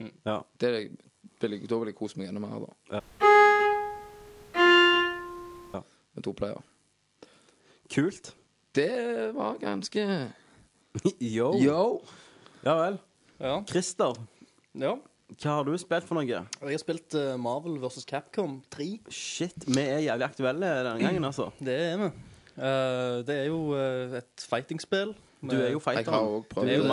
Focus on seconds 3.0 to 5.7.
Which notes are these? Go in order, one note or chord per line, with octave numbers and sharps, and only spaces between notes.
G#4
F4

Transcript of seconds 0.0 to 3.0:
Ja. Det er, vil jeg, da vil jeg kose meg enda mer, da.